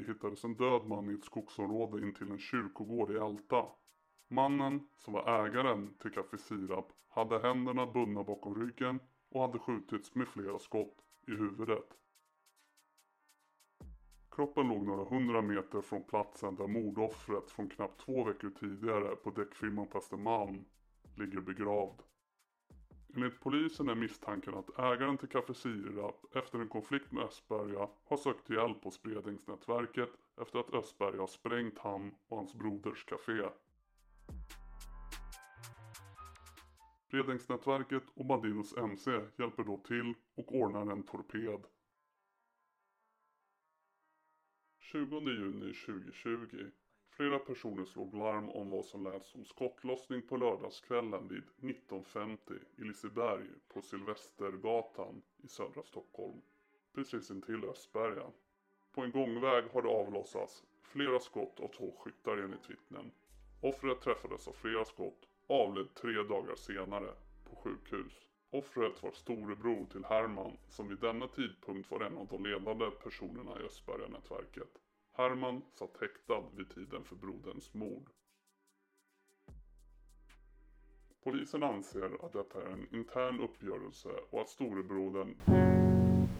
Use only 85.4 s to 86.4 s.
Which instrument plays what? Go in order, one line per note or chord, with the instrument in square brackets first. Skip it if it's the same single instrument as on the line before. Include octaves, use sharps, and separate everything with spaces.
[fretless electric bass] F#2 A#2 C#3 F#3